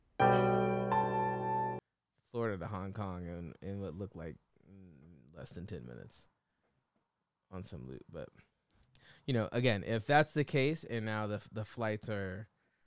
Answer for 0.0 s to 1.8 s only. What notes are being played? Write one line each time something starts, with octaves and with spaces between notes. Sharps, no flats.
B1 B2 G3 G5
A5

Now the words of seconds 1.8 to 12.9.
Florida to Hong Kong, in in what looked like mm, less than ten minutes on some loot. But you know, again, if that's the case, and now the the flights are